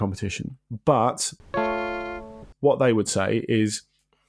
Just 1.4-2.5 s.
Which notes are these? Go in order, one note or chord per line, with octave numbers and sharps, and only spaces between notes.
A3 F4 C#5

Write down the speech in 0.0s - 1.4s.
competition, but